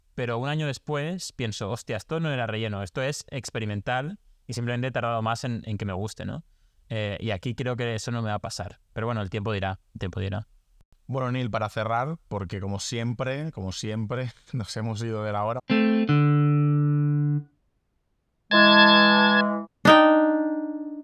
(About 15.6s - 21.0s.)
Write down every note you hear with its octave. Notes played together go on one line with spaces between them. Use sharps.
A3 C4
D3
E3 G#3 A5 G#6
D4 D#4 G5